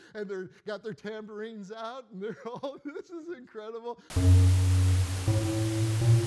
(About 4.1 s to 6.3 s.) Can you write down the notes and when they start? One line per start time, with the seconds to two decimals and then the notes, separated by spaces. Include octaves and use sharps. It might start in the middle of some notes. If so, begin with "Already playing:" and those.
4.16 F#2
5.27 A2
6.01 A#2